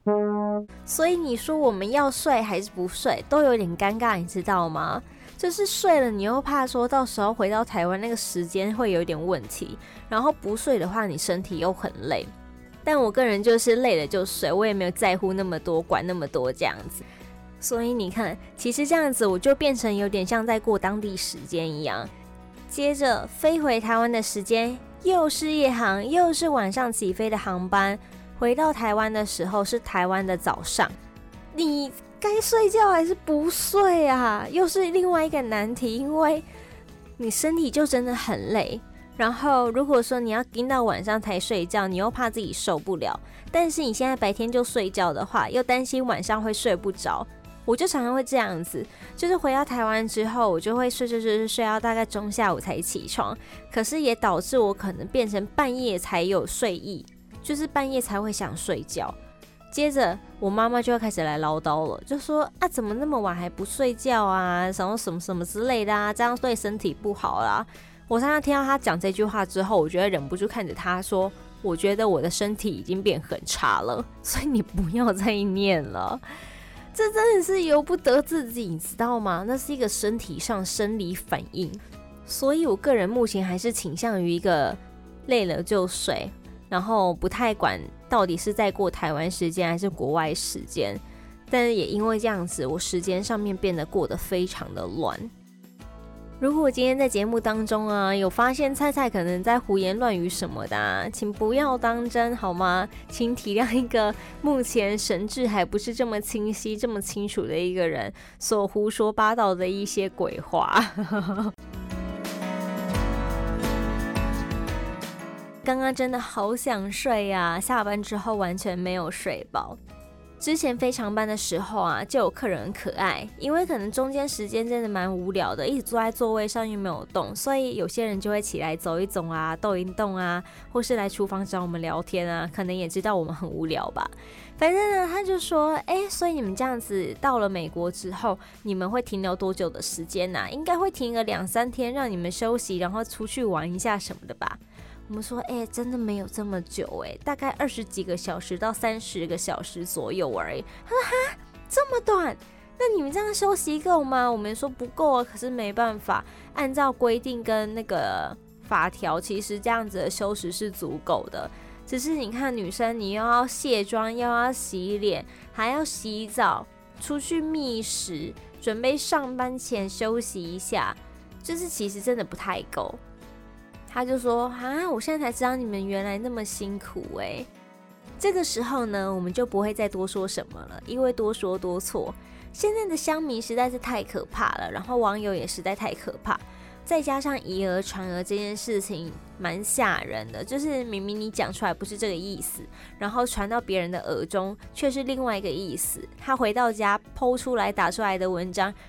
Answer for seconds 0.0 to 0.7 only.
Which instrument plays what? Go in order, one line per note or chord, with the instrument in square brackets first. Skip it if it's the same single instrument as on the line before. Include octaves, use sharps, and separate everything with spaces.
[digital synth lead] G#3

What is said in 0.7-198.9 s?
所以你说我们要睡还是不睡，都有点尴尬，你知道吗？就是睡了，你又怕说到时候回到台湾那个时间会有点问题，然后不睡的话，你身体又很累。但我个人就是累了就睡，我也没有在乎那么多，管那么多这样子。所以你看，其实这样子我就变成有点像在过当地时间一样。接着飞回台湾的时间又是夜航，又是晚上起飞的航班，回到台湾的时候是台湾的早上。你。该睡觉还是不睡啊？又是另外一个难题，因为你身体就真的很累。然后如果说你要盯到晚上才睡觉，你又怕自己受不了。但是你现在白天就睡觉的话，又担心晚上会睡不着。我就常常会这样子，就是回到台湾之后，我就会睡睡睡睡睡到大概中下午才起床。可是也导致我可能变成半夜才有睡意，就是半夜才会想睡觉。接着，我妈妈就会开始来唠叨了，就说啊，怎么那么晚还不睡觉啊？什么什么什么之类的啊，这样对身体不好啦。我常常听到他讲这句话之后，我觉得忍不住看着他说，我觉得我的身体已经变很差了， 所以你不要再念了。这真的是由不得自己，你知道吗？那是一个身体上生理反应，所以我个人目前还是倾向于一个累了就睡。然后不太管到底是在过台湾时间还是国外时间，但是也因为这样子，我时间上面变得过得非常的乱。如果今天在节目当中啊，有发现菜菜可能在胡言乱语什么的啊，请不要当真好吗？请体谅一个目前神智还不是这么清晰、这么清楚的一个人所胡说八道的一些鬼话。刚刚真的好想睡呀，下班之后完全没有睡饱。之前非常班的时候啊，就有客人很可爱，因为可能中间时间真的蛮无聊的，一直坐在座位上又没有动，所以有些人就会起来走一走啊，动一动啊，或是来厨房找我们聊天啊，可能也知道我们很无聊吧。反正呢，他就说，哎，所以你们这样子到了美国之后，你们会停留多久的时间呢？应该会停个两三天，让你们休息，然后出去玩一下什么的吧。我们说，哎、真的没有这么久，哎，大概二十几个小时到三十个小时左右而已。他说，哈，这么短？那你们这样休息够吗？我们说不够啊，可是没办法，按照规定跟那个法条，其实这样子的休息是足够的。只是你看，女生你又要卸妆，又要洗脸，还要洗澡，出去觅食，准备上班前休息一下，就是其实真的不太够。他就说啊，我现在才知道你们原来那么辛苦诶。这个时候呢，我们就不会再多说什么了，因为多说多错。现在的乡民实在是太可怕了，然后网友也实在太可怕，再加上以讹传讹这件事情蛮吓人的，就是明明你讲出来不是这个意思，然后传到别人的耳中却是另外一个意思。他回到家剖出来打出来的文章，